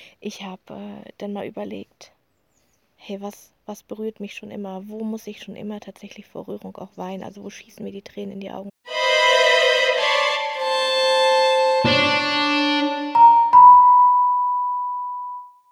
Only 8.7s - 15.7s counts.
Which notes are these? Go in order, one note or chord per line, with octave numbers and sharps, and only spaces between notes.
B4 C5 D#5 E5 B5 G6
C#5 D5 A5 B5 C6
C5 A5
D4 C#5
A#5
B5